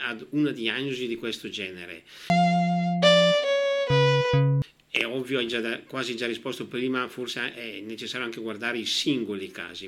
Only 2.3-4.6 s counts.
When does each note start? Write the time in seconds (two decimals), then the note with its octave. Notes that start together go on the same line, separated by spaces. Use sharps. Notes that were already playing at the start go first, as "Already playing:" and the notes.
Already playing: F3 F5
3.03 D5
3.46 C#5
3.89 C#3 B4
4.33 C#3